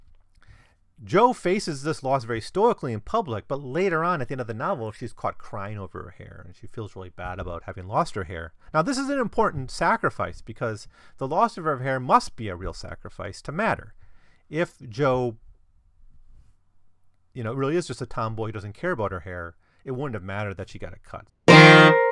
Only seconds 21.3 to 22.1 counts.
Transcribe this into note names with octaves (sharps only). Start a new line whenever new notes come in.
D#3 F3 A#4 C5